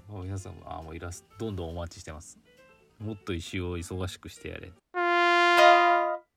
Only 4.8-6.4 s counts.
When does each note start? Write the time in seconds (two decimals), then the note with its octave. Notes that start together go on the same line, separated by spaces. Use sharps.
4.97 F4
5.57 D#5 F5 B5